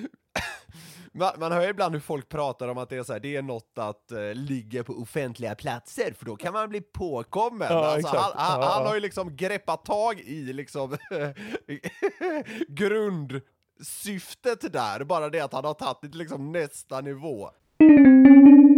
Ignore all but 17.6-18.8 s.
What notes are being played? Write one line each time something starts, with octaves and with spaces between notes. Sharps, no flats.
D#4
D4
C#4
C4
C#4
D4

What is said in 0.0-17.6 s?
Man, man hör ibland hur folk pratar om att det är, så här, det är något att uh, ligga på offentliga platser, för då kan man bli påkommen. Ja, alltså, han, han, Ja, han ja. har ju liksom greppat tag i liksom Syftet där, bara det att han har tagit det till liksom nästa nivå.